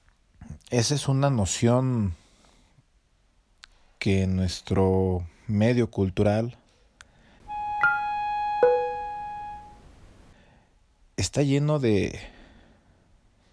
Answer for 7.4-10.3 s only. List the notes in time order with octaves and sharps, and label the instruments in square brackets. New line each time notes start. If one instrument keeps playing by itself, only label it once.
[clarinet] G#5
[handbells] F6 B6
B4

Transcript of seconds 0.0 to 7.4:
esa es una noción que en nuestro medio cultural